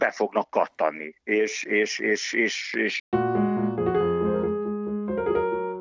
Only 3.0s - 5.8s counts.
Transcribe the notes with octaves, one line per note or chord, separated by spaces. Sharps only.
A#2 F#4
G#3
A#2
F2 G#4
F#4
G#4
F2
G#3 C5
A#4
G#3 G#4
G#3
G#3
F#3 C5
A#4
F#3 G#4
A#4
F#3